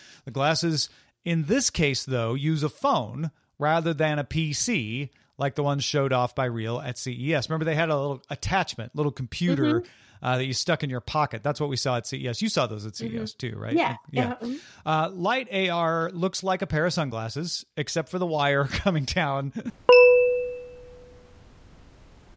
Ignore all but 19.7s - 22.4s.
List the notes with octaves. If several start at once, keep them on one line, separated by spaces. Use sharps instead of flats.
B4 E7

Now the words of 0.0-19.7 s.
The glasses in this case though use a phone rather than a PC like the ones showed off by Nreal at CES. Remember they had a little attachment, little computer Mm-hmm. uh, that you stuck in your pocket. That's what we saw at CES. You saw those at CES too, right? Yeah, Yeah. yeah. Uh, light AR looks like a pair of sunglasses, except for the wire coming down